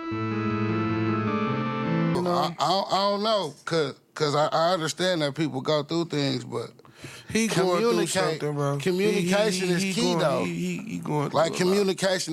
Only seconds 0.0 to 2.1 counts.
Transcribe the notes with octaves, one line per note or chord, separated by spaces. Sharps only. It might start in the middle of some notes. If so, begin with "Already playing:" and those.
Already playing: E4
A2
G#3
A2
F3
A2
G#3
A3 D4
C3
D4
A3
E3 C4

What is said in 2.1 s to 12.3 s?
You know I, I, don't, I don't know, cause cause I, I understand that people go through things, but He going through something, bro. communication He- he- is he key, going, though. He, he, he going like communication